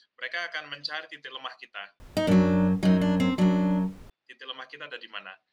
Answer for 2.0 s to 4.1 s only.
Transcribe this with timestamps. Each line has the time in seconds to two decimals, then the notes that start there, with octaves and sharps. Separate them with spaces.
2.17 D#4
2.27 F#2 F#3 D4
2.83 F#2 F#3 D#4
3.01 D4
3.20 C4
3.38 F#2 F#3 D4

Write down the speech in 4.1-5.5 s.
Titik lemah kita ada di mana